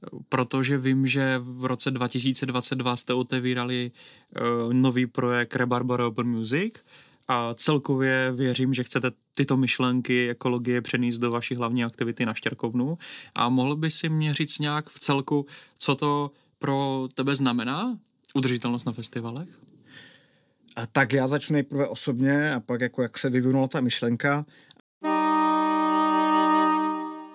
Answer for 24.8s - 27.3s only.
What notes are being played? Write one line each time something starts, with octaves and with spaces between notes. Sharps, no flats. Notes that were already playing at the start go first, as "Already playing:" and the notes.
G3 D#4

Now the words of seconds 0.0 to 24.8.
Protože vím, že v roce 2022 jste otevírali uh, nový projekt Rebarbara Open Music a celkově věřím, že chcete tyto myšlenky ekologie přenést do vaší hlavní aktivity na Štěrkovnu. A mohl by si mě říct nějak v celku, co to pro tebe znamená, udržitelnost na festivalech? Tak já začnu nejprve osobně a pak jako jak se vyvinula ta myšlenka.